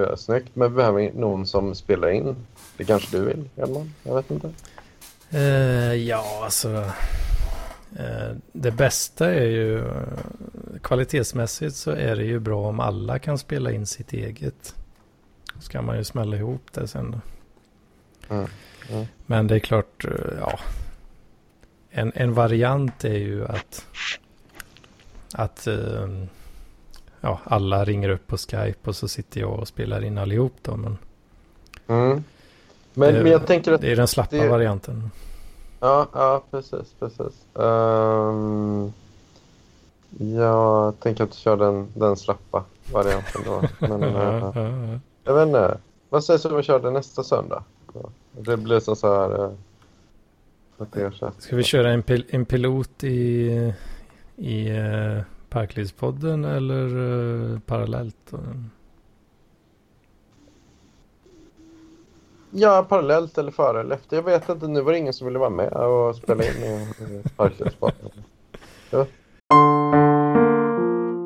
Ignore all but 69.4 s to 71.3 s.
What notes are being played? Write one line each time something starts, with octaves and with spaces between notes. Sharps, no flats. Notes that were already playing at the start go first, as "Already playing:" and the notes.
D3 C6
D3
A#3
F3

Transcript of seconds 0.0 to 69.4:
göra snyggt. Men vi behöver någon som spelar in. Det kanske du vill, Edman? Jag vet inte. Eh, ja, alltså. Eh, det bästa är ju kvalitetsmässigt så är det ju bra om alla kan spela in sitt eget. Så kan man ju smälla ihop det sen. då. Mm. Mm. Men det är klart, ja. En, en variant är ju att, att eh, ja, alla ringer upp på Skype och så sitter jag och spelar in allihop då. Men Mm. Men, Det- men jag tänker att... det är den slappa det- varianten. Ja, ja precis. precis. Ehm, jag tänker att köra den, den slappa varianten då. Men, eh, Ja, ja, ja. Jag vet inte. Vad sägs om vi kör det nästa söndag? Det blir så så här... Att här. Ska vi köra en, pil en pilot i, i uh, Parklivspodden eller eh, parallellt? Ja, parallellt eller före eller efter. Jag vet inte. Nu var det ingen som ville vara med och spela in i Parklivspodden. Ja.